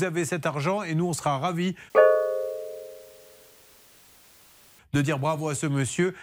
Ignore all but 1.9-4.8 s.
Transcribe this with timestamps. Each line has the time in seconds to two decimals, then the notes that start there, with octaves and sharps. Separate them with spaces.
1.95 G#4 A4 C5 D#5